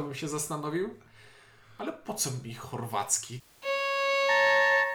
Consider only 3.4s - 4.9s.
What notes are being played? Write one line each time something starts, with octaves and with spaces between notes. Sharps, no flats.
C#5
A5 A#5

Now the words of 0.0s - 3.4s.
bym się zastanowił. Ale po co mi chorwacki?